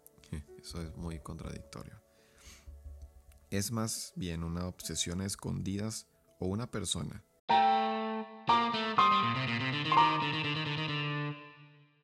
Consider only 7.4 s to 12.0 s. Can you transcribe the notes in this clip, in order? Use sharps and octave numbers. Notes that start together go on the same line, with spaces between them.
A3 G5 A#5
A#3 A#5 D6
A3
G3 C6 D#6
G3
A#2
C3
A#2
C3
D3
D#3
C6
D#3 A#5 D6
D3
D#3
D3
D#3
D3
D#3
D3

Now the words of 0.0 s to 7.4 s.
Eso es muy contradictorio. Es más bien una obsesión a escondidas o una persona